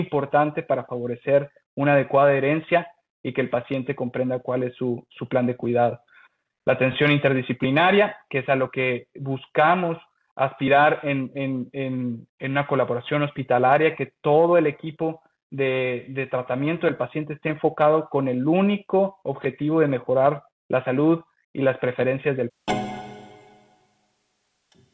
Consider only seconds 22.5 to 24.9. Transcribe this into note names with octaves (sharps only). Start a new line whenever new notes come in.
G#2 B2 F#5 G#5 C6